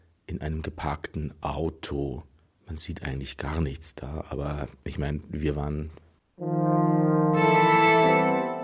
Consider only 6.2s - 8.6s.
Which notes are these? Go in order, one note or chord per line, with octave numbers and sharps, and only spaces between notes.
D#3 F3
E3 E4 A4
G3 B3 C4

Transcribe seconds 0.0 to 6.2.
in einem geparkten Auto. Man sieht eigentlich gar nichts da, aber ich meine, wir waren